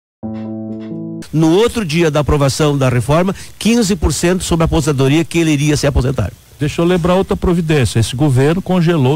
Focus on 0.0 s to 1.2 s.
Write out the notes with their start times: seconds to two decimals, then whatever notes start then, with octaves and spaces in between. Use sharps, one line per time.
0.23 A2
0.45 E4
0.68 A3
0.91 E3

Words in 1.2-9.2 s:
no outro dia da aprovação da reforma 15% sobre a aposentadoria que ele iria se aposentar. Deixa eu lembrar outra providência. Esse governo congelou